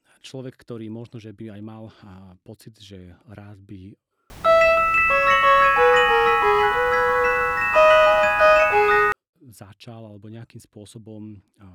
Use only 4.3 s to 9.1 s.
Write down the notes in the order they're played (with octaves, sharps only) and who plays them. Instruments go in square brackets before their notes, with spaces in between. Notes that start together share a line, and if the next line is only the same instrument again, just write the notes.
[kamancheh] E5 [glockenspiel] E6
[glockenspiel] B6 E7
E6
B6 E7
[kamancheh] C#5 [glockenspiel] C#6
[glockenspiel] E6 A#6 C#7 F#7
[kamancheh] C#5 [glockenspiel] C#6
[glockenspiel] E6 G#6 D#7
[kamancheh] B4 [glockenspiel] G#5
[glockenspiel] D#6 A#6 D#7 F#7
[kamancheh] A#4 [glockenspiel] G#5
[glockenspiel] C#6 E6 B6 D#7
[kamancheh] G#4 [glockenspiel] B5
[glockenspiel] F#6 B6 F#7
[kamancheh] B4 [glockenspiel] B5
[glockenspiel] E6 G#6 B6
C#6
F#6 B6 E7
E6
A#6 E7
[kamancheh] D#5 [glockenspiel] B5
[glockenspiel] F#6 B6 F#7
G#5
D#6 G#6 D#7
[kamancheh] D#5 [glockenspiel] F#6
[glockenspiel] C#7 E7
[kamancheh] G#4 [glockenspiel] G#5
[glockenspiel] D#6 F#6 A#6